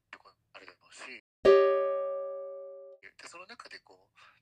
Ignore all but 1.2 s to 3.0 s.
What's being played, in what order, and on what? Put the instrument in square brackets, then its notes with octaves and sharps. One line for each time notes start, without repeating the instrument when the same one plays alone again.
[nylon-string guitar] G4 C#5 D#5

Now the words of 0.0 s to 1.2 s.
こうあれだろうし